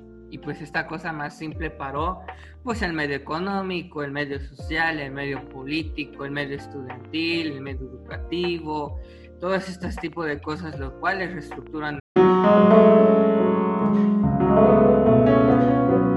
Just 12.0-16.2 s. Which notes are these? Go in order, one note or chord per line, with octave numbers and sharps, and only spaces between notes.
F#3 F#4
G#3
F#3
A3
C#4
F#3
G#3
C#2
F#3
G#3
A3
G#3 B3
B3
B2 A3
C#4
B3 F4
C#4
F#3 B3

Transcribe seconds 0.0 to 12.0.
y pues esta cosa más simple paró pues el medio económico, el medio social, el medio político, el medio estudiantil, el medio educativo, todos estos tipos de cosas los cuales reestructuran